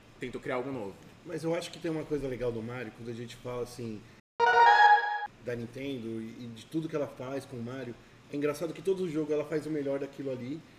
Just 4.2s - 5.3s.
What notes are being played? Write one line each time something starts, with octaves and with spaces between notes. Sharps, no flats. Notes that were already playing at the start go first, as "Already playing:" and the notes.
A#4
F#5
A#4
A#5
G#5